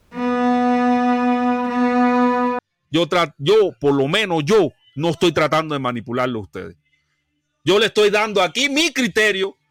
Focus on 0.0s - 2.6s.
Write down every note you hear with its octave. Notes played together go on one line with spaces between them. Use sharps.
B3
B3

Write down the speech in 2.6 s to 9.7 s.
Yo, yo, por lo menos yo, no estoy tratando de manipularlo a ustedes. Yo le estoy dando aquí mi criterio